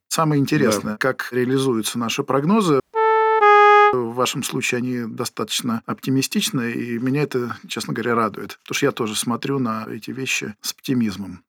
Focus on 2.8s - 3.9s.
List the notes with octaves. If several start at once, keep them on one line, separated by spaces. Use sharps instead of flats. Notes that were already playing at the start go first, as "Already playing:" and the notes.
A4
G#4